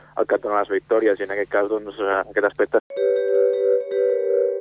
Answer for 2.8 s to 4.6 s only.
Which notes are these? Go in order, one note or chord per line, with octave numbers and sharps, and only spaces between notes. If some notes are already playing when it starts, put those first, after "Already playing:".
C#5
G4 B4
G4 B4
C#5
G4 B4
G4 B4
C#5
G4 B4
A#4 C#5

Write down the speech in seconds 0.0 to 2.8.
el que et dona les victòries i en aquest cas doncs, eh, en aquest aspecte